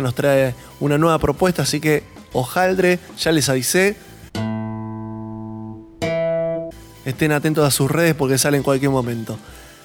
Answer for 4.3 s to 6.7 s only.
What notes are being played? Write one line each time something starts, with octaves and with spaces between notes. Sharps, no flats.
A2
E3